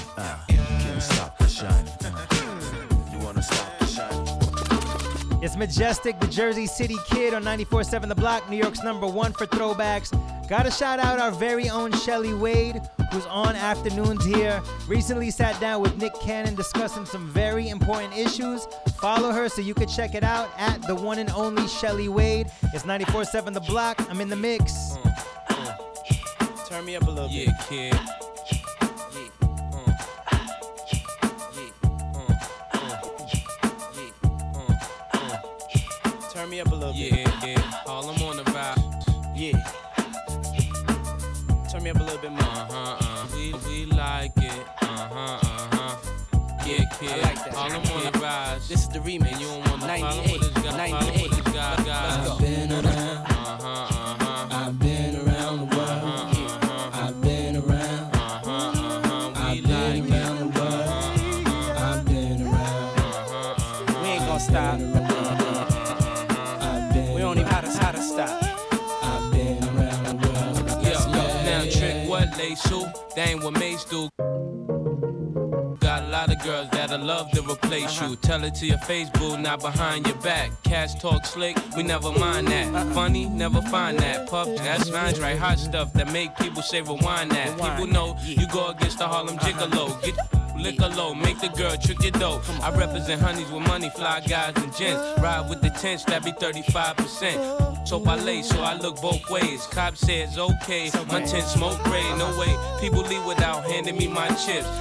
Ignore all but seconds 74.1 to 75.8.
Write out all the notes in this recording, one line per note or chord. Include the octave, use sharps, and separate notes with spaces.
C#3 C5 D#5
F3
A#3
D#2 A#4 C#5
C#3 A#4
F3 A#4
D#2
D#2 G#4 C5
C#3 A#4 C#5